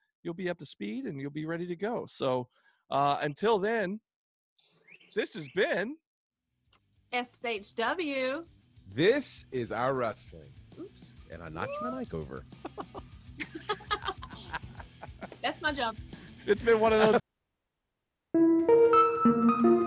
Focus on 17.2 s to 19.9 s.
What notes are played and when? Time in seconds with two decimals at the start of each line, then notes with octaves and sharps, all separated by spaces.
18.34 E4
18.69 A#4
18.93 E6
19.25 A#3
19.49 D#6
19.64 F4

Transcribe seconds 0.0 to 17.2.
you'll be up to speed and you'll be ready to go. So uh, until then, this has been SHW. This is our wrestling. Oops, and I knocked my mic over. That's my job. it's been one of those